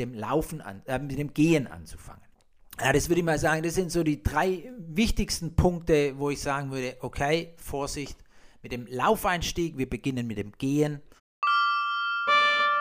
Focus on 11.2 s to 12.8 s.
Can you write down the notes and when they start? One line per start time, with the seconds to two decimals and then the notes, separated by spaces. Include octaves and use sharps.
11.43 D6 F6
12.28 D5